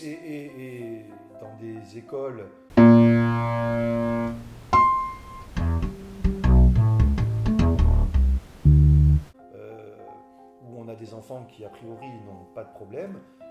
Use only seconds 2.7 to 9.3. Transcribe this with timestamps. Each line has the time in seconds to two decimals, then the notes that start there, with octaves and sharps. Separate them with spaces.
2.77 A#2
4.73 C6
5.57 E2
5.82 G3
6.24 G3
6.44 B1
6.75 A2
7.00 C#2
7.18 A1
7.46 A3
7.59 E2
7.79 D1
8.14 C2
8.65 D2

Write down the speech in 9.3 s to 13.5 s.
euh, où on a des enfants qui, a priori, n'ont pas de problème,